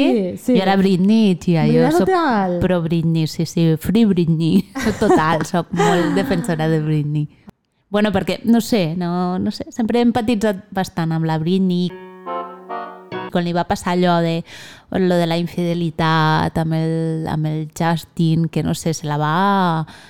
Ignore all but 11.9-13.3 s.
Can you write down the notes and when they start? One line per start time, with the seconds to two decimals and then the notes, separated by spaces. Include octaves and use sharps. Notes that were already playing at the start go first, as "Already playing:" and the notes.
Already playing: F#3
12.26 C4 F4 A4
12.68 A#3 D4 F#4 A#4 D#5
13.12 F#3 D#4 F#4 B4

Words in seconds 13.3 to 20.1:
quan li va passar allò de, lo de la infidelitat amb el, amb el Justin, que no sé, se la va...